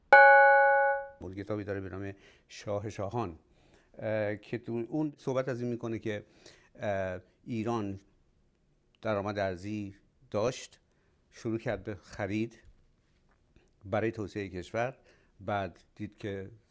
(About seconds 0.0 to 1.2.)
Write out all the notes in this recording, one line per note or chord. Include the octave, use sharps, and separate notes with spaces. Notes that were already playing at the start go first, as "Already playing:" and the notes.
C#5 G#5 F#6 C#7